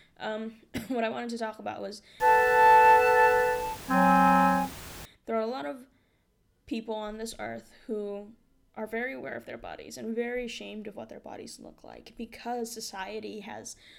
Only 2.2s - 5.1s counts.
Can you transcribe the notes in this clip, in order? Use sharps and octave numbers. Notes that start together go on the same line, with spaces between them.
A4 B4 F#5 A5
F#3 C4 G#5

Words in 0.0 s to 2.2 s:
um, what I wanted to talk about was